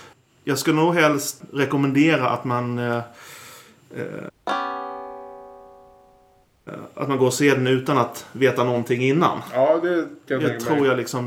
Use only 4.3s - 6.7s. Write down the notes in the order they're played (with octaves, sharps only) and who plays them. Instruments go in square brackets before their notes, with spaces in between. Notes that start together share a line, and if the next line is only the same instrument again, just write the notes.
[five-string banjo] B3 C#4 G4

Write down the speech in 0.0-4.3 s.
jag skulle nog helst rekommendera att man eh, eh,